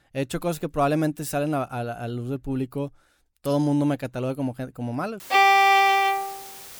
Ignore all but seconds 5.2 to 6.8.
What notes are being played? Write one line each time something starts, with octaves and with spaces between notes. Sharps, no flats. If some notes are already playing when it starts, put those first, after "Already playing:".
G4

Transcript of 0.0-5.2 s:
He hecho cosas que probablemente salen a, a luz del público. Todo el mundo me cataloga como, como malo.